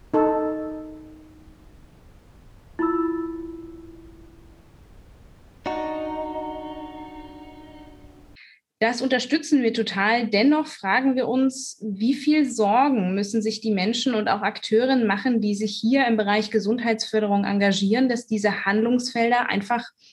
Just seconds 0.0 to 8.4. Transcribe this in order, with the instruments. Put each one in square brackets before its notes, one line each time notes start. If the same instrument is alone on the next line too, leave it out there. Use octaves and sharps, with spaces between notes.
[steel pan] D#4 A4
[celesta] E4 F4 B5 E6
[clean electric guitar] D4 F#4 [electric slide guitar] D#4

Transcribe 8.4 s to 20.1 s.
Das unterstützen wir total. Dennoch fragen wir uns, wie viel Sorgen müssen sich die Menschen und auch Akteurinnen machen, die sich hier im Bereich Gesundheitsförderung engagieren, dass diese Handlungsfelder einfach